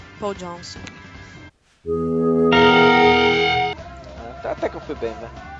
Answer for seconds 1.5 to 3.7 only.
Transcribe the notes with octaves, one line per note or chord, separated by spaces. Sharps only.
E2 G#4
A#4 F5 F#5